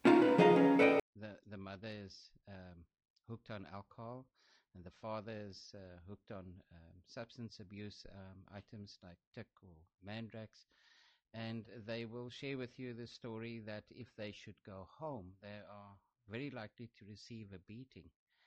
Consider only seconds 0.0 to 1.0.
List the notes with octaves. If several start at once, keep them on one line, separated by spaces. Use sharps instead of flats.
C#4 D#4 F4 A5 A#5
B4
F3 G#4 D#5 F5 G5 A#5
C#4
A4 B4 D5 D#5 G5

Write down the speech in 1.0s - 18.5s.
the the mother is um, hooked on alcohol, and the father is uh, hooked on um, substance abuse um, items like tik or mandrax. And they will share with you the story that if they should go home, they are very likely to receive a beating.